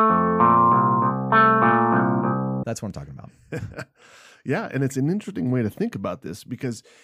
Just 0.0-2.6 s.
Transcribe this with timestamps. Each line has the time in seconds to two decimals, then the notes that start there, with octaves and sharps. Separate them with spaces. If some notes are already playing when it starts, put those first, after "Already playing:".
Already playing: A3
0.10 F2
0.40 A#2
0.72 C2
1.02 C2
1.32 A3
1.62 A#2
1.92 C2
2.24 C2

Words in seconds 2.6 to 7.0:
That's what I'm talking about. Yeah, and it's an interesting way to think about this because